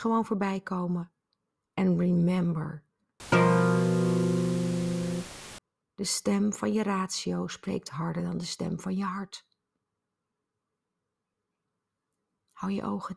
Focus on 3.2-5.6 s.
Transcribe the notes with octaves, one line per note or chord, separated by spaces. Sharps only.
B2 F3 A#4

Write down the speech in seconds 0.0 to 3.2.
gewoon voorbij komen. En remember,